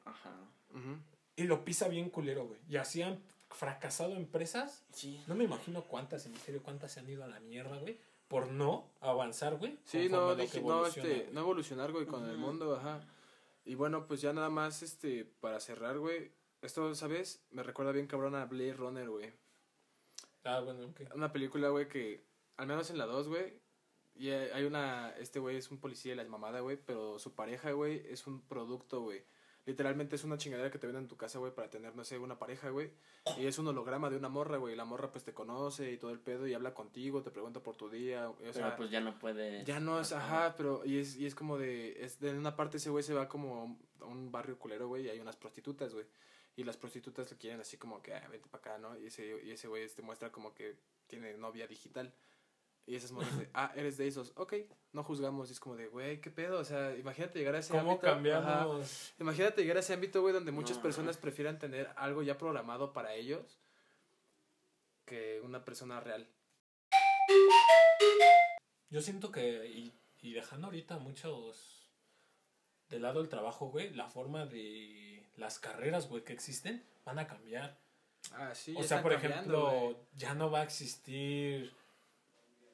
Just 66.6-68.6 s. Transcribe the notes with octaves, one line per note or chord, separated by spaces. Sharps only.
G5
G4
A#5
E5
G#4
F5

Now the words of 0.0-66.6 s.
Ajá. Y lo pisa bien culero, güey. Y así han fracasado empresas. Sí. No me imagino cuántas, en serio, cuántas se han ido a la mierda, güey. Por no avanzar, güey. Sí, no, dije, no, este, güey. no evolucionar, güey, con el mundo, ajá. Y bueno, pues ya nada más, este, para cerrar, güey, esto, ¿sabes? Me recuerda bien cabrón a Blade Runner, güey. Ah, bueno, ok. Una película, güey, que, al menos en la 2, güey, y hay una, este güey es un policía de la mamada, güey, pero su pareja, güey, es un producto, güey. Literalmente es una chingadera que te venden en tu casa, güey, para tener, no sé, una pareja, güey. Y es un holograma de una morra, güey. y La morra, pues, te conoce y todo el pedo y habla contigo, te pregunta por tu día. O sea, Pero pues ya no puede... ya no es, ajá, pero y es, y es como de, es de una parte ese güey se va como a un barrio culero, güey, y hay unas prostitutas, güey. Y las prostitutas le quieren así como que, ah, vente para acá, ¿no? Y ese, y ese güey te muestra como que tiene novia digital. Y esas morras de, ah, eres de esos, ok, no juzgamos. Y es como de, güey, ¿qué pedo? O sea, imagínate llegar a ese ¿Cómo ámbito. ajá. cambiamos? Imagínate llegar a ese ámbito, güey, donde muchas No. personas prefieran tener algo ya programado para ellos que una persona real.